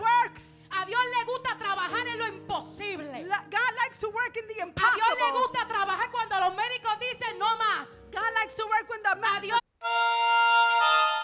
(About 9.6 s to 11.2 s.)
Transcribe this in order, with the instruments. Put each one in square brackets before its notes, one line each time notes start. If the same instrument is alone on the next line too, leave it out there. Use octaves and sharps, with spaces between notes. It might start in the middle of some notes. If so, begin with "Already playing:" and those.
[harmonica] A#4 F5
D#5 A5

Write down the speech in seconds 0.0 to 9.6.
works. A Dios le gusta trabajar en lo imposible. La- God likes to work in the A Dios le impossible. gusta trabajar cuando los médicos dicen no más. God likes to work when the, A Dios